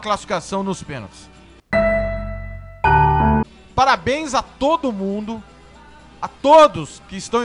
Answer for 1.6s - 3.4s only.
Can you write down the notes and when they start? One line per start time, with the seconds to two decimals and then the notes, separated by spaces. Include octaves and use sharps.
1.73 F#1 E2 G#3 E5 B6
2.84 D1 D3 G4 A5 A#5 F#6
3.20 D2